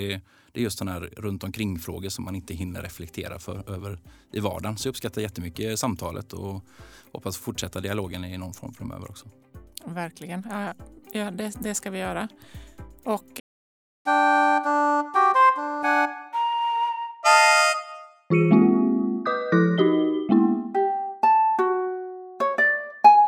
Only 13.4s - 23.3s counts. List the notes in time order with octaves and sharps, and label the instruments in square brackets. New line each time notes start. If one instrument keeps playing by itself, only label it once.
[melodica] D4 G5
D4
F#4 G4 G5
C5 C6
D4
D4 F#5 G#5
[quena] A#5
[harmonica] D#5 F5 [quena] A5
[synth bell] E3 F4 G#4 C#7 D#7
G#3 A#3 C4 F4 G4
B4 D#5 D6 D#6 G6
F3 E4 A4 D6 F#6 A#6
D#4 F#4 G4 D#5 G7
G#3 A#3 B3 E4
[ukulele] G4
A5
F#4
C#5
D5
G#5